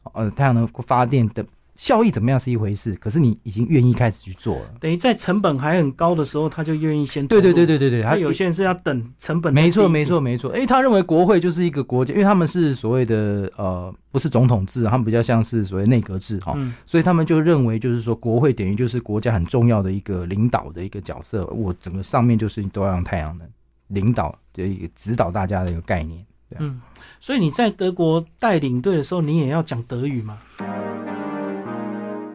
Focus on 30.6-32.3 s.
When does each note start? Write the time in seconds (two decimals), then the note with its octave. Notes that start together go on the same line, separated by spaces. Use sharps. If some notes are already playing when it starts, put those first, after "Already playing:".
Already playing: G#2 G3 A#3 D#4
31.06 G#2 D#3 G3 D4
31.65 A#2 G#3 D#4